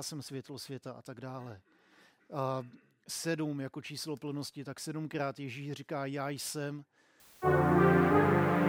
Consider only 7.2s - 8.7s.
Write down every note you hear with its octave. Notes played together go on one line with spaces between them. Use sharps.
F2 D3 F3 F#4
G4
G2 D3 F3 G#4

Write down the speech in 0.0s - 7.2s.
jsem světlo světa a tak dále. A sedm jako číslo plnosti, tak sedmkrát Ježíš říká já jsem